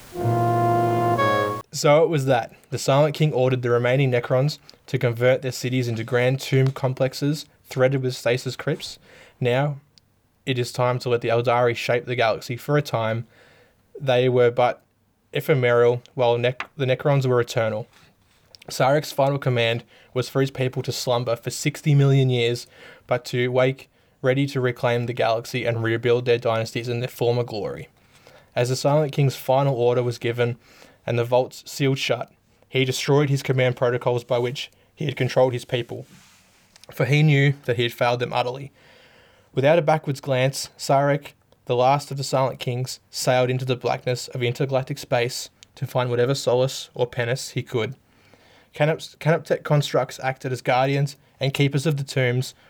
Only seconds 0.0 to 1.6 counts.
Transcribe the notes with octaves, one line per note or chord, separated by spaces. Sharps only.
G#1 A#2 E3 F4
G#2 C#5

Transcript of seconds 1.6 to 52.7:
So it was that. The Silent King ordered the remaining Necrons to convert their cities into grand tomb complexes threaded with stasis crypts. Now, it is time to let the Eldari shape the galaxy for a time. They were but ephemeral, while nec- the Necrons were eternal. Szarekh's final command was for his people to slumber for 60 million years, but to wake ready to reclaim the galaxy and rebuild their dynasties in their former glory. As the Silent King's final order was given and the vaults sealed shut, he destroyed his command protocols by which he had controlled his people, for he knew that he had failed them utterly. Without a backwards glance, Szarekh, the last of the Silent Kings, sailed into the blackness of intergalactic space to find whatever solace or penance he could. Canop- Canoptech constructs acted as guardians and keepers of the tombs,